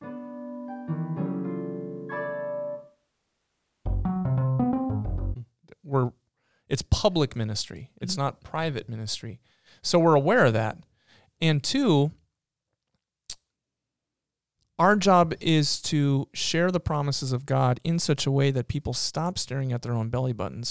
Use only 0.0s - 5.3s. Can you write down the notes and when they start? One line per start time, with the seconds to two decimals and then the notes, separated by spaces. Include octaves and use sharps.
0.01 B3 D4
0.68 G5
0.88 D#3 E3
1.16 C#3 F#3 G3 A3 C#4
1.44 F4
2.09 D5 E5 A5 B5 C#6 G#6
3.86 F#1
4.05 F#3
4.25 C3
4.37 C3
4.59 B3
4.73 C4
4.89 G#2
5.04 F1
5.18 F#1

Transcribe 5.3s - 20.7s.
Mhm. we're it's public ministry. It's not private ministry. So we're aware of that. And two our job is to share the promises of God in such a way that people stop staring at their own belly buttons